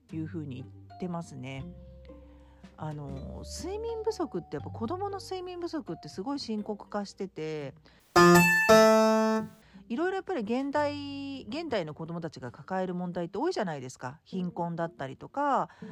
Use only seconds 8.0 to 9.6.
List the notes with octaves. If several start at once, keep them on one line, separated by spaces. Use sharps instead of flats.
F3
A5
A3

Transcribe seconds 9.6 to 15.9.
いろいろやっぱり現代現代の子どもたちが抱える問題って多いじゃないですか貧困だったりとか、